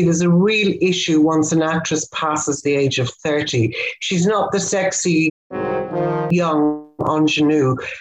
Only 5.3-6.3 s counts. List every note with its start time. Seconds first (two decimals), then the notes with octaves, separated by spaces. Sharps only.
5.52 C2 G#2 D#3 F#3 C4
5.90 D#3 F3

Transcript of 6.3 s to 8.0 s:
young ingenue